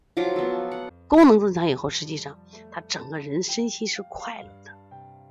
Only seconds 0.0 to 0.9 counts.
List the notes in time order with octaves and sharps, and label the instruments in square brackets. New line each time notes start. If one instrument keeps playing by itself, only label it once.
[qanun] F3 F#3 F4 D6
B3 A4
F#5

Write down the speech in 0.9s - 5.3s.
功能增强以后，实际上他整个人身心是快乐的，